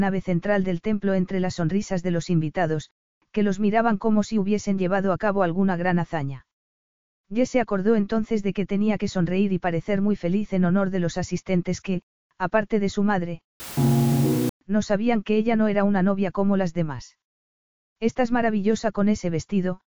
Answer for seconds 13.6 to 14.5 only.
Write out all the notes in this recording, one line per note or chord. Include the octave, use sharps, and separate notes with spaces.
A#2 C#3
C#3
B2 D#3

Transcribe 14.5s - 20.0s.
no sabían que ella no era una novia como las demás. Estás maravillosa con ese vestido,